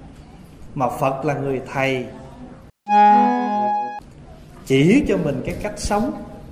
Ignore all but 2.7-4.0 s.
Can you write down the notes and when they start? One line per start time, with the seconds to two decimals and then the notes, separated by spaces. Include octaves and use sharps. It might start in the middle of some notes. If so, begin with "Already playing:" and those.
2.89 G#3 G#5
3.10 B3
3.30 G#3
3.50 B2
3.71 B2